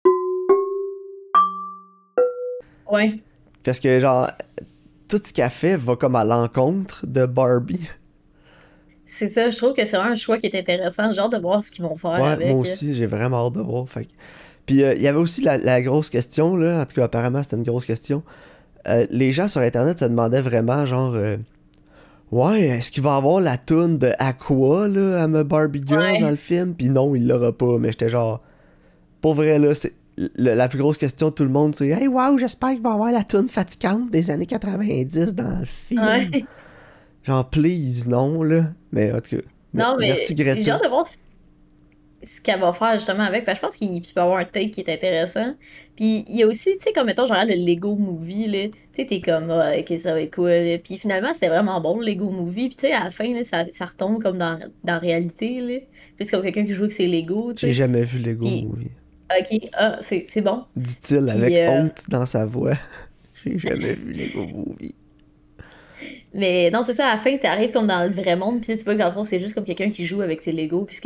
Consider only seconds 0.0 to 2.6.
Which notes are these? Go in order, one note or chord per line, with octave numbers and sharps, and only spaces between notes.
F#4
G4
D6
B4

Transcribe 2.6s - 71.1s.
Ouais. Parce que, genre, tout ce qu'elle fait va comme à l'encontre de Barbie. C'est ça, je trouve que c'est vraiment un choix qui est intéressant. Hâte de voir ce qu'ils vont faire Ouais, avec. moi là. aussi, j'ai vraiment hâte de voir. Fait Puis euh, il y avait aussi la, la grosse question, là. En tout cas, apparemment, c'était une grosse question. Euh, les gens sur Internet se demandaient vraiment, genre. euh, Ouais, est-ce qu'il va avoir la toune de Aqua, là, à me Barbie Girl Ouais. dans le film? Puis non, il l'aura pas. Mais j'étais genre. Pour vrai, là, c'est. la plus grosse question de tout le monde, c'est Hey, wow, j'espère qu'il va avoir la toune fatigante des années 90 dans le film. Ouais. Genre, please, non, là. Mais en tout cas. Non, mais Merci, j'ai Greta. hâte de voir ce, qu'elle va faire justement avec. Parce que je pense qu'il peut y avoir un take qui est intéressant. Puis il y a aussi, tu sais, comme mettons, genre le Lego Movie, là. Tu sais, t'es comme, ouais, ok, ça va être cool. là. Puis finalement, c'était vraiment bon, le Lego Movie. Puis tu sais, à la fin, là, ça, ça retombe comme dans, dans la réalité, là. Puis c'est comme quelqu'un qui joue avec ses Lego, tu J'ai jamais vu Lego Puis- Movie. Ok, ah, c'est c'est bon. Dit-il avec euh, honte dans sa voix. J'ai jamais vu Lego Movie. Mais non, c'est ça, à la fin, t'arrives comme dans le vrai monde, puis tu vois que dans le fond, c'est juste comme quelqu'un qui joue avec ses Legos, puisque